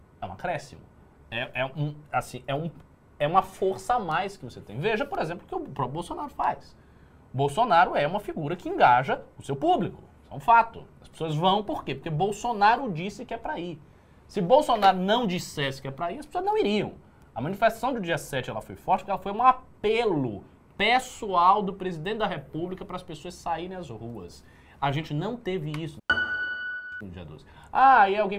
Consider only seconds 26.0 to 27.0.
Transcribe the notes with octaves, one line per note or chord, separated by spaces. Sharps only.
F#6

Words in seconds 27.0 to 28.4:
no dia 12. Ah, e alguém